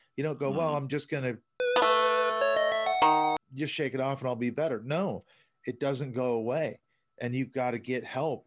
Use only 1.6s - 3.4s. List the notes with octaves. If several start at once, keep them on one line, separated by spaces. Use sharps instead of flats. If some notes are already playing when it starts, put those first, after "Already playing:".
Already playing: B4
B3
A3
C#5
D#5
E5
F#5
D#3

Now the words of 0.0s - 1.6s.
You don't go mm-hmm. well i'm just going to